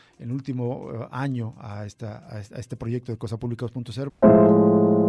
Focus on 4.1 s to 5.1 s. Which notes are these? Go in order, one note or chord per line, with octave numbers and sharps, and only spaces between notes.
A2 F3 G#3 C5 E5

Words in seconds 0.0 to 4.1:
en eh, año a, esta, a, este proyecto de Cosa Pública 2.0.